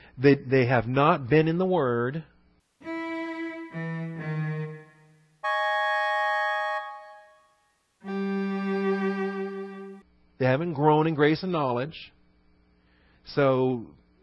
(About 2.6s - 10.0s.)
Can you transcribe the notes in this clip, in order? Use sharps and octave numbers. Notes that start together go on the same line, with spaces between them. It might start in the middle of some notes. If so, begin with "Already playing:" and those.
E4
E3
D#3
D#5 G#5 C#6
G3 G4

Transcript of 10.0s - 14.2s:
They haven't grown in grace and knowledge. So,